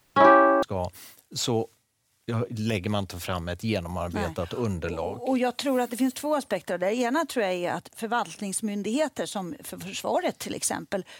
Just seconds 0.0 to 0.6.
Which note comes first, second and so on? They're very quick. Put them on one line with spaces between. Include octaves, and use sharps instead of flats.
C#4 E4 G4